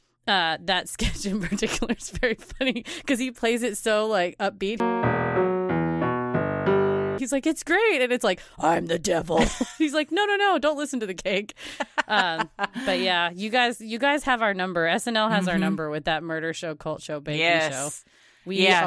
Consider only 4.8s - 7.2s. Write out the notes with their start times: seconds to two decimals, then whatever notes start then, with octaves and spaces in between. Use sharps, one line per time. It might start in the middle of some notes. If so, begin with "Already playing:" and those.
Already playing: F#3 A#3
5.03 E1
5.36 F#3
5.69 E2
6.01 B2
6.34 G1
6.66 G3